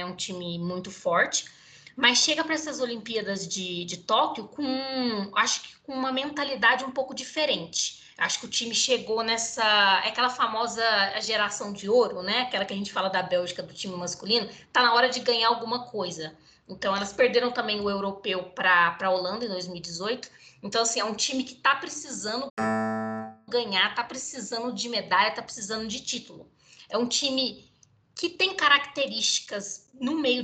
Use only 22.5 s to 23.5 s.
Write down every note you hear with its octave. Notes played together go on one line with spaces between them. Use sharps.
A2